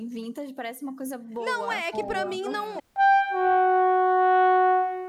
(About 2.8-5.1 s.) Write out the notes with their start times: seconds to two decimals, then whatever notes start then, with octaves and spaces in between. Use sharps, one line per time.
2.98 G5
3.33 F#4